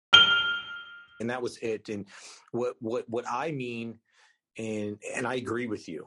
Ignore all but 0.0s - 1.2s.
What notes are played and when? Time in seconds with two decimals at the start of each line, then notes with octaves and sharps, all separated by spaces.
0.13 F6 F7 G7